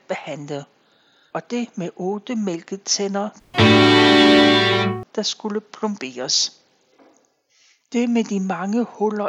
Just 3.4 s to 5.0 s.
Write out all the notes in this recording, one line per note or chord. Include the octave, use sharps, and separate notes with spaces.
A2 G3 D4 F#4